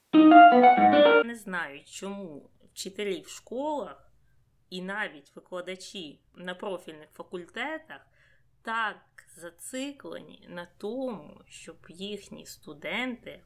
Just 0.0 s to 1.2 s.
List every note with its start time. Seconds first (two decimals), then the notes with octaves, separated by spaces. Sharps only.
0.15 D#4
0.31 F5
0.52 B3
0.63 F#5
0.77 G#2
0.93 D4
1.05 A#4